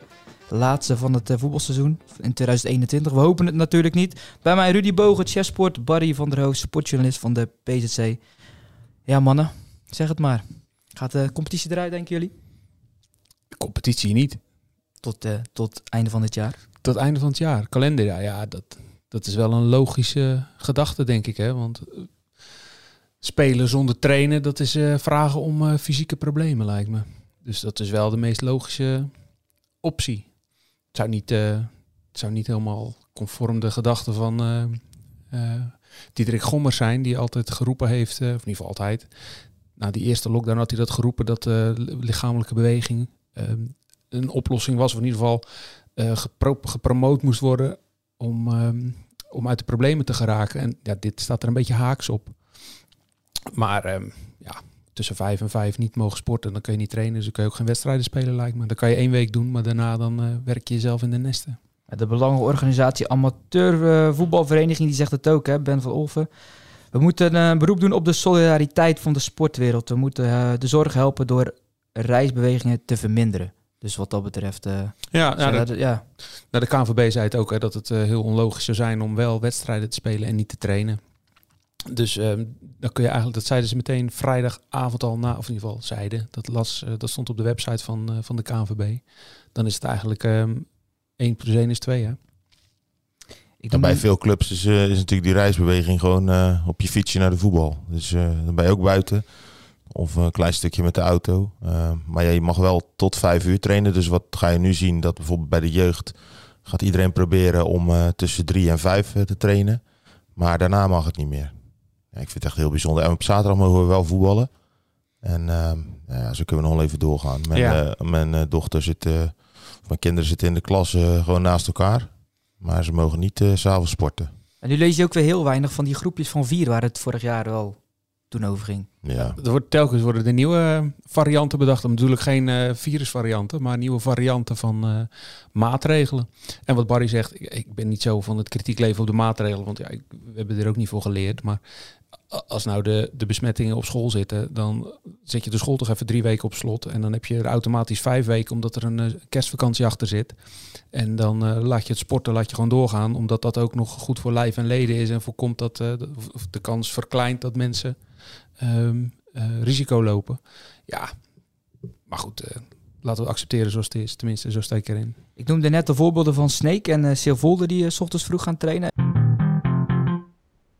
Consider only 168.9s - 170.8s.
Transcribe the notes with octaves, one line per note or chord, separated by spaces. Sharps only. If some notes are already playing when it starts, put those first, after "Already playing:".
C3 F3
A#2 D#3
D#3 G3
C3 F3
C3 F3
F3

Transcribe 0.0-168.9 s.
laatste van het eh, voetbalseizoen in 2021. We hopen het natuurlijk niet. Bij mij Rudy Bogen, chessport, Barry van der Hoofd, sportjournalist van de PZC. Ja mannen, zeg het maar. Gaat de competitie eruit, denken jullie? Competitie niet. Tot, eh tot einde van dit jaar. Tot einde van het jaar. Kalenderjaar, ja, dat, dat is wel een logische gedachte, denk ik. Hè? Want eh, spelen zonder trainen, dat is vragen om fysieke problemen, lijkt me. Dus dat is wel de meest logische optie. Het zou niet, eh, het zou niet helemaal conform de gedachte van eh, Diederik Gommers zijn, die altijd geroepen heeft, of in ieder geval altijd. Na die eerste lockdown had hij dat geroepen dat lichamelijke beweging eh, een oplossing was, of in ieder geval gepro- gepromoot moest worden om, ehm, om uit de problemen te geraken. En ja, dit staat er een beetje haaks op. Maar ehm, ja, tussen vijf en vijf niet mogen sporten, dan kun je niet trainen. Dus dan kun je ook geen wedstrijden spelen, lijkt me. Dan kan je één week doen, maar daarna dan eh, werk je jezelf in de nesten. De belangenorganisatie Amateur eh, Voetbalvereniging die zegt het ook, hè, Ben van Olven. We moeten een beroep doen op de solidariteit van de sportwereld. We moeten eh, de zorg helpen door reisbewegingen te verminderen. Dus wat dat betreft... eh, Ja, ja, dat- ja. Nou, de KNVB zei het ook, hè, dat het eh, heel onlogisch zou zijn om wel wedstrijden te spelen en niet te trainen. Dus ehm, dan kun je eigenlijk, dat zeiden ze meteen vrijdagavond al na, of in ieder geval zeiden, dat, las, eh, dat stond op de website van, eh, van de KNVB. Dan is het eigenlijk ehm 1 plus 1 is 2, hè? Ik En bij nu- veel clubs is, eh, is natuurlijk die reisbeweging gewoon eh, op je fietsje naar de voetbal. Dus eh, dan ben je ook buiten. Of een klein stukje met de auto. Eh, maar ja, je mag wel tot vijf uur trainen. Dus wat ga je nu zien? Dat bijvoorbeeld bij de jeugd gaat iedereen proberen om eh, tussen drie en vijf te trainen. Maar daarna mag het niet meer. Ja, ik vind het echt heel bijzonder. En op zaterdag mogen we wel voetballen. En nou ja, zo kunnen we nog wel even doorgaan. Mijn, Ja. eh, mijn eh, dochter zit, eh, of mijn kinderen zitten in de klas gewoon naast elkaar. Maar ze mogen niet s'avonds sporten. En nu lees je ook weer heel weinig van die groepjes van vier waar het vorig jaar wel toen over ging. Ja, Er wordt, telkens worden er nieuwe varianten bedacht. Natuurlijk geen eh, virusvarianten, maar nieuwe varianten van eh, maatregelen. En wat Barry zegt, ik, ik ben niet zo van het kritiek leven op de maatregelen, want ja, ik- we hebben er ook niet voor geleerd. Maar als nou de, de besmettingen op school zitten, dan zet je de school toch even drie weken op slot. En dan heb je er automatisch vijf weken, omdat er een eh, kerstvakantie achter zit. En dan laat je het sporten laat je gewoon doorgaan, omdat dat ook nog goed voor lijf en leden is. En voorkomt dat de kans verkleint dat mensen ehm, eh, risico lopen. Ja, maar goed, eh, laten we accepteren zoals het is. Tenminste, zo steek ik erin. Ik noemde net de voorbeelden van Snake en uh, Silvolde die eh, s ochtends vroeg gaan trainen.